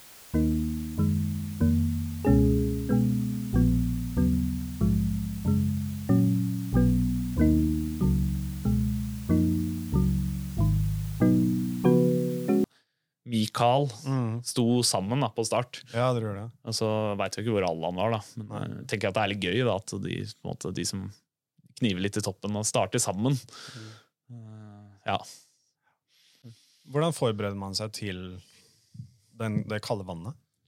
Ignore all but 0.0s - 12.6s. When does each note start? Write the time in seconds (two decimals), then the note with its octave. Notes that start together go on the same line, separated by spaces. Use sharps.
0.34 D#2 D#3 A#3 D#4
0.98 F#2 D#3 G#3
1.61 F2 D#3 A#3
2.25 C#2 B2 G#3 C#4 G#4
2.89 B2 G#3 B3
3.53 A#1 A#2 F3 B3
4.17 D#2 C#3 F#3 B3
4.81 A#1 G#2 F3 G#3
5.45 F#2 C#3 G#3
6.09 A#2 F#3 C#4
6.73 B1 B2 F#3 B3
7.37 D#2 D#3 A#3 D#4
8.01 C#2 C#3 F#3
8.65 C#2 B2 G#3
9.29 F#2 F3 A#3 D#4
9.92 C#2 C#3 F#3
10.57 G#1 G#2 D#3
11.20 B2 F#3 B3 D#4
11.84 C#3 F3 B3 F#4 B4
12.48 G#3 C#4 F#4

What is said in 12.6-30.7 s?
Mikael Mm. sto sammen da, på start. Ja, det gjør det. Og så veit jeg ikke hvor alle han var, da. Men eh, jeg tenker at det er litt gøy da, at de, måte, de som kniver litt i toppen, og starter sammen. Mm. Ja. Hvordan forbereder man seg til den, det kalde vannet?